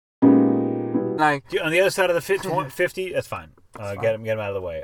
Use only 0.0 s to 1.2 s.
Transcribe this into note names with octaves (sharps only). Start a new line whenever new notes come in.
A#2 G#3 B3 C#4 D#4 G4
B2 G3 B3 E4